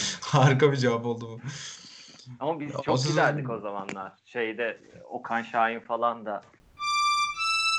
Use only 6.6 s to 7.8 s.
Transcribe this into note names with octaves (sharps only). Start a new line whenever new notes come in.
D6
E6